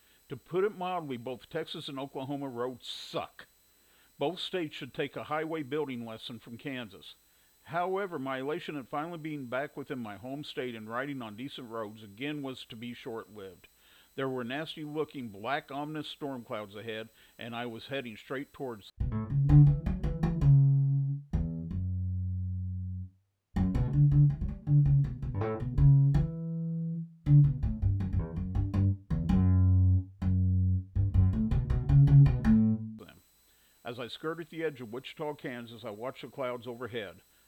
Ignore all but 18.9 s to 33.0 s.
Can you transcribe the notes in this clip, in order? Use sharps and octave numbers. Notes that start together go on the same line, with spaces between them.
B2
A2
C#3
D3
E3
F#3
E3
E3
C#3
E2
F#2
F#2
B2
D3
D3
E3
F#3
G3
D3
C#3
B2
B2
G2
A2
B2
C#3
E3
D3
B2
A2
G2
F#2
F#2
E2
F#2
G2
G2
E2
F#2
F#2
G2
F#2
A2
B2
B2
C#3
C#3
B2
A2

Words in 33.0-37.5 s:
them. As I skirted the edge of Wichita, Kansas, I watched the clouds overhead.